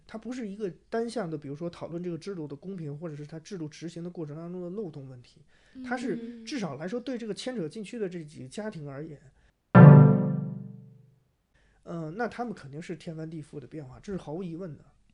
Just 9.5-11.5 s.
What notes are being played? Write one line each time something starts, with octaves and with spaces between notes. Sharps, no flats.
B2 D3 F3 G3